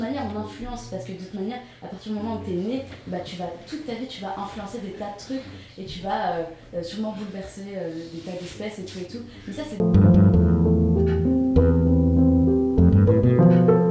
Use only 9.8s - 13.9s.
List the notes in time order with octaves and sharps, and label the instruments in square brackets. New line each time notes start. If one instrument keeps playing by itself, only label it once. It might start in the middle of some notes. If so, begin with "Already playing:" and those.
Already playing: [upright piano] A2 F3 A3
[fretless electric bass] G2
[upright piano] F3
[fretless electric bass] G2
[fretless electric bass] E2 [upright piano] A3
[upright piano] A3
G4
C4
[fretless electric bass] E2 [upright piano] B4
[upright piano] C4
C4
G4
[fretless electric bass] F2 [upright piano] A3
[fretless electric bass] G2
[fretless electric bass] A2 [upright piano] B4
[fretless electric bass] B2
[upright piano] F3
A4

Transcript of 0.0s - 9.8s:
manière, on influence parce que de toute manière, à partir du moment où tu es né, bah, tu vas, toute ta vie, tu vas influencer des tas de trucs et tu vas euh, euh, sûrement bouleverser euh, des tas d'espèces et tout et tout. Mais ça, c'est